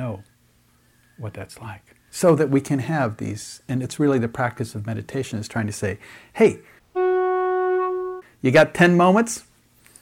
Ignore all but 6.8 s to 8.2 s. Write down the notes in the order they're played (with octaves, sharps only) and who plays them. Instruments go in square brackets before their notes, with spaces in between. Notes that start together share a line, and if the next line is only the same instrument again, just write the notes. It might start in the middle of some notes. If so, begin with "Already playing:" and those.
[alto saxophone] F#4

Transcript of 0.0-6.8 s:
know what that's like. So that we can have these and it's really the practice of meditation is trying to say hey